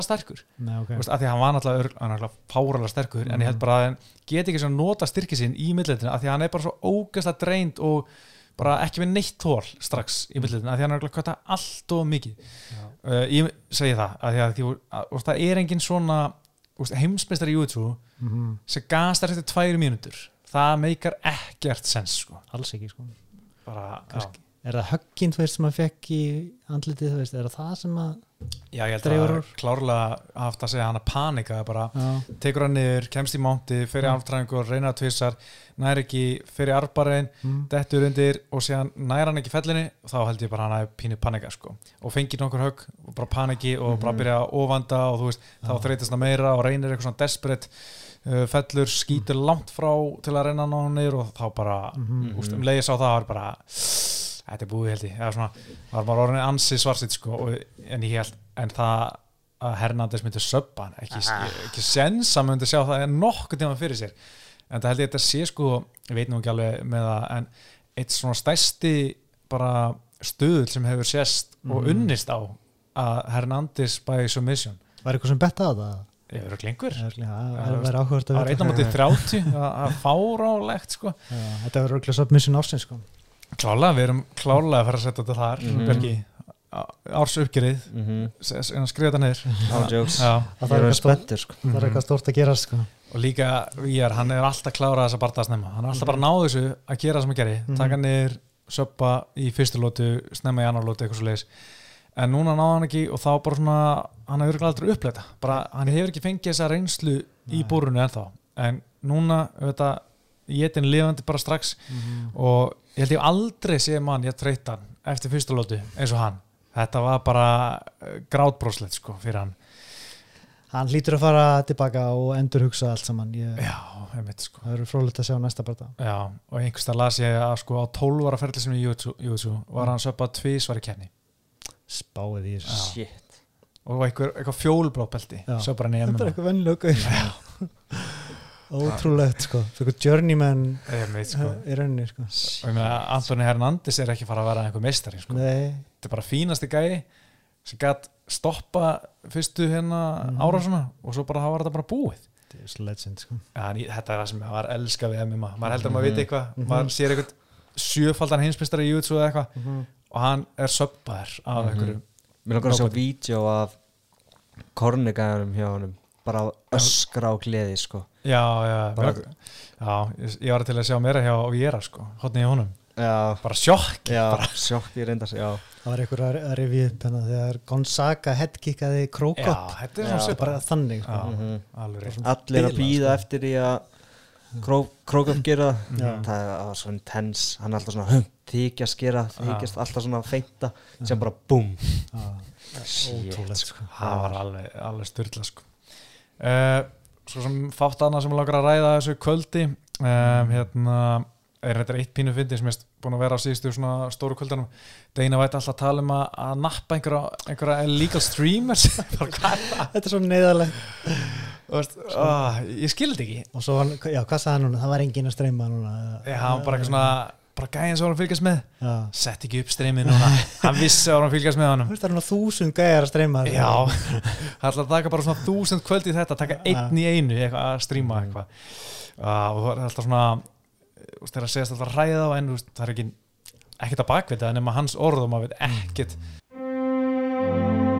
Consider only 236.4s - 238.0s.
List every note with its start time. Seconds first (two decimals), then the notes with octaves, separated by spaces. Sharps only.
236.54 C4
237.39 G2 F3 A3